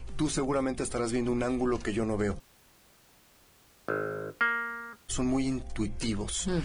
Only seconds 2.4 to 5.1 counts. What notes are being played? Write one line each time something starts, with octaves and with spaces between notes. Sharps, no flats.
G#1
A#3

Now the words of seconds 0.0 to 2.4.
tú seguramente estarás viendo un ángulo que yo no veo.